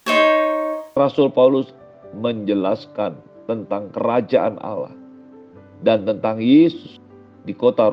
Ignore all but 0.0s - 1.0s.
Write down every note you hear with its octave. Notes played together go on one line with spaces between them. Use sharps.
D#4 C5 C#5